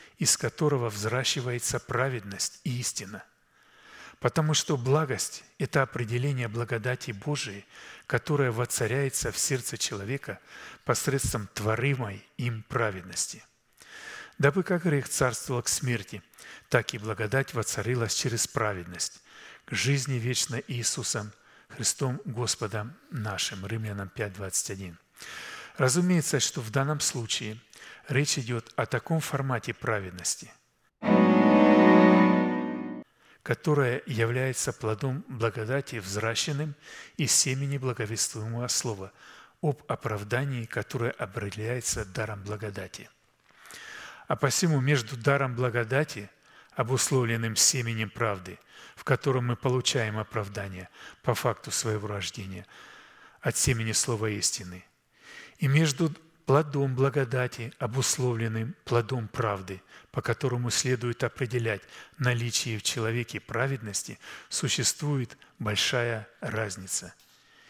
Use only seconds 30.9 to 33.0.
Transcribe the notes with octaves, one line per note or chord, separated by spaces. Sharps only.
A2 F#3 G#3 B3 D4 D#4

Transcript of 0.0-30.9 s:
из которого взращивается праведность и истина. Потому что благость– это определение благодати Божией, которая воцаряется в сердце человека посредством творимой им праведности. Дабы как грех царствовал к смерти, так и благодать воцарилась через праведность к жизни вечной Иисусом Христом Господом нашим. Римлянам 5, 21. Разумеется, что в данном случае речь идет о таком формате праведности,